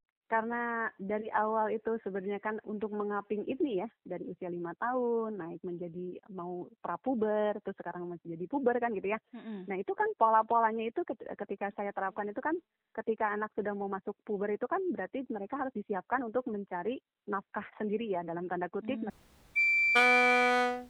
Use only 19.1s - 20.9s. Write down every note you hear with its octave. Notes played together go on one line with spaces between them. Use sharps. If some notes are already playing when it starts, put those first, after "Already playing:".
D7
B3